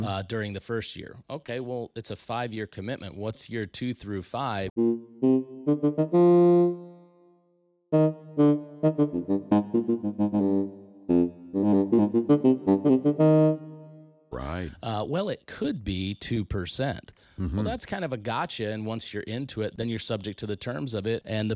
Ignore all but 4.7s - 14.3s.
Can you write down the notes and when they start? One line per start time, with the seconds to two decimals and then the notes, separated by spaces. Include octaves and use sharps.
4.77 A#2
5.23 C3
5.67 D3
5.83 D3
5.98 D#3
6.13 F3
7.93 D#3
8.38 D3
8.83 D#3
8.98 D3
9.13 F2
9.28 G2
9.51 G#2
9.74 A#2
9.88 A#2
10.04 G#2
10.19 G#2
10.33 G#2
10.41 G2
11.09 F2
11.54 G2
11.63 G#2
11.74 G2
11.92 A#2
11.99 G#2
12.14 A#2
12.29 D3
12.44 C3
12.67 G2
12.85 D3
12.89 C3
13.05 D3
13.19 D#3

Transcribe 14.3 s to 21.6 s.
Right. Uh, well, it could be 2%. Mm-hmm. Well, that's kind of a gotcha. And once you're into it, then you're subject to the terms of it and the